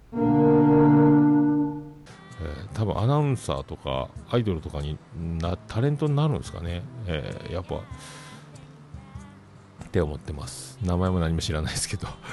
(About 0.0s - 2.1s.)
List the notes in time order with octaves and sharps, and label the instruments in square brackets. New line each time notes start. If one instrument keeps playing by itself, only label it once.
[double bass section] B2 D3 A#3 [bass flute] D4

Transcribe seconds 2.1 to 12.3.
えー多分アナウンサーとかアイドルとかになタレントになるんですかね、えーやっぱって思ってます。名前も何も知らないですけど、